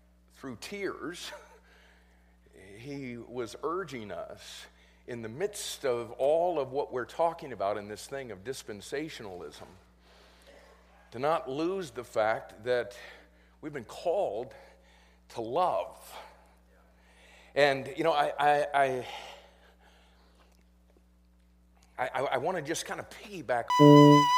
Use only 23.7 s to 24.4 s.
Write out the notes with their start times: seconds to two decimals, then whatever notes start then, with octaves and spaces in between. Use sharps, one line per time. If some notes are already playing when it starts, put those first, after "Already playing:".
Already playing: B5
23.80 D3